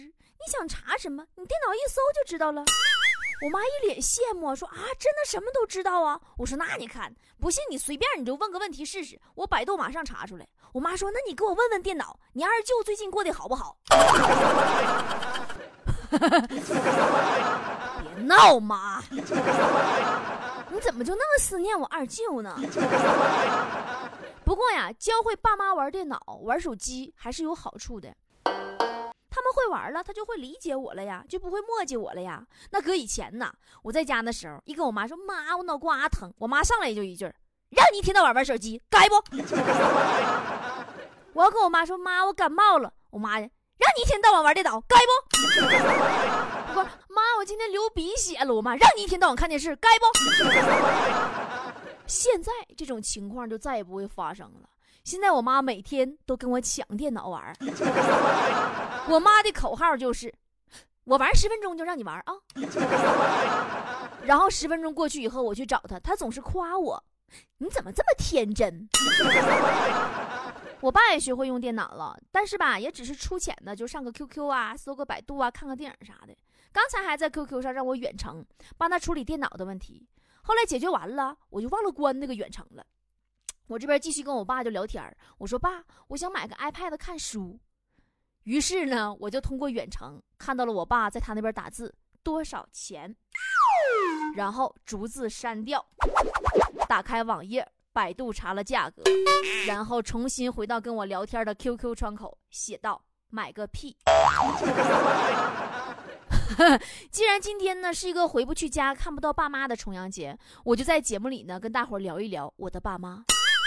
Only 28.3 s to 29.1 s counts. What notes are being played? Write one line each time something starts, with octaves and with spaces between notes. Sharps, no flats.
G3
A#3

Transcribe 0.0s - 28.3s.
你想查什么，你电脑一搜就知道了。”我妈一脸羡慕说：“啊，真的什么都知道啊？”我说：“那你看，不信你随便你就问个问题试试，我百度马上查出来。”我妈说：“那你给我问问电脑，你二舅最近过得好不好？”别闹，妈！你怎么就那么思念我二舅呢？不过呀，教会爸妈玩电脑、玩手机还是有好处的。